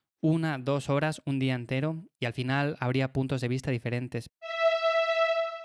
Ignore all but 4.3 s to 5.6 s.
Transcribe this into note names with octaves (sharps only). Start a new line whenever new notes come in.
E5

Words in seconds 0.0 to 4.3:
una, dos horas, un día entero y al final habría puntos de vista diferentes.